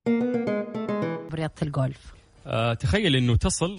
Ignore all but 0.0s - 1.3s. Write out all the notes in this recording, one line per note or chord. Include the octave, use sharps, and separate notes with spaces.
A#3
B3
A#3
G#3
A3
G#3
E3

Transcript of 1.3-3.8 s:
برياضة الجولف تخيل إنه تصل